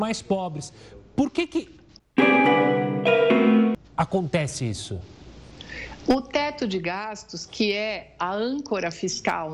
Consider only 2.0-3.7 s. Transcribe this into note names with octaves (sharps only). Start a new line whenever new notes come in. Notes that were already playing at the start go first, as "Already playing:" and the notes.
C4 G4 G#4 B4 C5 D5
C2 D3 D4 B4 F#5
A#4 B4 E5
A3 B3 C4 F#4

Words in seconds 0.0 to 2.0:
mais pobres. Por que, que